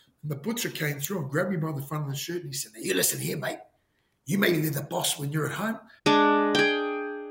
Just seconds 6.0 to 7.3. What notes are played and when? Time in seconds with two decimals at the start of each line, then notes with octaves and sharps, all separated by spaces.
6.06 G#3 D4
6.55 G#4 G5